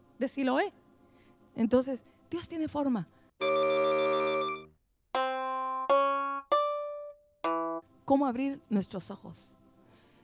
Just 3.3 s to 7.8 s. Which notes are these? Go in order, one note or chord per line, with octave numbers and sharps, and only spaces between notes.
D#2 C#5 D6
C4
C#4
D5
E3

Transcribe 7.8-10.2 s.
cómo abrir nuestros ojos.